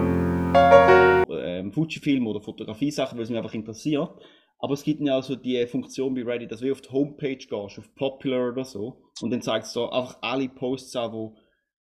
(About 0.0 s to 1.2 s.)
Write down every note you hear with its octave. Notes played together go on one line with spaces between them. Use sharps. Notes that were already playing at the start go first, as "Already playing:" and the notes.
Already playing: F2 C3 F3 A3 C#4
C#5 F5
A#4 C#5
F#4 A#4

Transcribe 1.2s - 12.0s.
ähm, Fujifilm oder Fotografie-Sachen, weil es mich einfach interessiert. Aber es gibt ja auch so die Funktion bei Reddit, dass du auf die Homepage gehst, auf Popular oder so, und dann zeigt es da einfach alle Posts an, wo